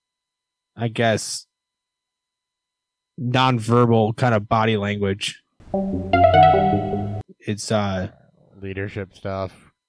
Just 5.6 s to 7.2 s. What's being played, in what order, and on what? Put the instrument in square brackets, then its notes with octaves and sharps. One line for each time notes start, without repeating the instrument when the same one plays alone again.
[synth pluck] G3
F#2
F#2 F5
E5
D#3 F#5
E5
G3
G#2
G#2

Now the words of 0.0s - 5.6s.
I guess, nonverbal kind of body language.